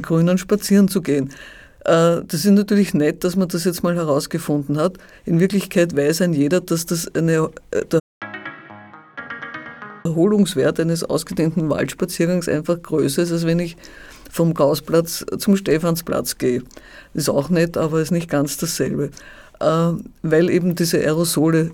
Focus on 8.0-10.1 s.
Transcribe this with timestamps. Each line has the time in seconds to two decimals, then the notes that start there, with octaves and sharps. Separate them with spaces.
8.22 G#2 C#4 E4
8.34 D#4 F#4
8.45 D#3 C#4 E4
8.70 G#2
8.93 D#3
9.18 E2 A#3 C#4
9.30 A#3 C#4
9.42 D#3 A#3 C#4
9.54 B3 D#4
9.66 E2 A#3
9.82 G#3
9.90 D#3